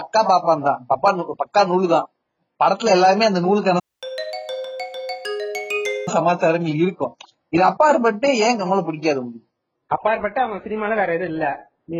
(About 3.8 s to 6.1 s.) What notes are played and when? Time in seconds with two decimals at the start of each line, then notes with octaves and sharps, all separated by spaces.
4.03 C5
4.18 D#5
4.33 F#5
4.49 C5
4.64 C5
4.80 F#5
4.94 C5
5.09 F#5
5.25 G#4 G#6
5.40 D#5
5.55 F#5 C#7
5.70 G#4 D#7
5.85 C5 C7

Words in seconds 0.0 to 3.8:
பக்கா பாப்பான் தான். பப்பா பக்கா நூல் தான். படத்துல எல்லாருமே அந்த நூலுக்கான